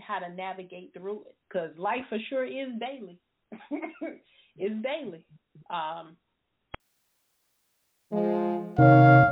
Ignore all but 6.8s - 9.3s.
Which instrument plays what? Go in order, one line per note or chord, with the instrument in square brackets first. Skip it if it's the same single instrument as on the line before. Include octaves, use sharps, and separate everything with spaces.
[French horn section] F3 G#3
[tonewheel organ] C3 [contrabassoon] D#3 [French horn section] C#5 [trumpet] F5